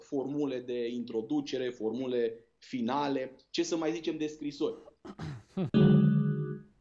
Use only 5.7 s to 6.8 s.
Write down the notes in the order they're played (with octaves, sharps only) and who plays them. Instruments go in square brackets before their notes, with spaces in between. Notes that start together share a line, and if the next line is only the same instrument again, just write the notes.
[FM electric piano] D3 D#3 F#3 G#3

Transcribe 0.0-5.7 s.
formule de introducere, formule finale. Ce să mai zicem de scrisori?